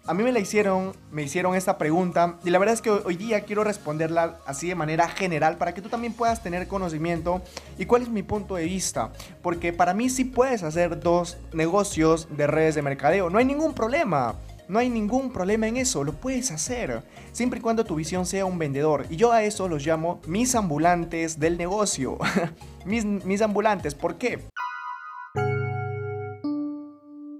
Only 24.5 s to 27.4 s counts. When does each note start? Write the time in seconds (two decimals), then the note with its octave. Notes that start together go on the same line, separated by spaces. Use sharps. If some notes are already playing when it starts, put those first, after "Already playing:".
24.57 B5 C6 D#6 F6 F#6
25.35 G#2 C3 G#4 F#5 F6 C#7
26.44 D4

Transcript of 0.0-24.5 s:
A mí me la hicieron, me hicieron esta pregunta y la verdad es que hoy día quiero responderla así de manera general para que tú también puedas tener conocimiento y cuál es mi punto de vista, porque para mí sí puedes hacer dos negocios de redes de mercadeo, no hay ningún problema. No hay ningún problema en eso, lo puedes hacer, siempre y cuando tu visión sea un vendedor. Y yo a eso los llamo mis ambulantes del negocio. mis, mis ambulantes, ¿por qué?